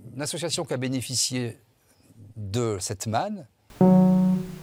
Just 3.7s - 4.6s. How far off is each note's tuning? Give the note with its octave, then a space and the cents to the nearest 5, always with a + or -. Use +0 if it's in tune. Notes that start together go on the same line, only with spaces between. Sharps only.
D#3 +0 F#3 +0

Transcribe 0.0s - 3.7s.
association qui a bénéficié de cette manne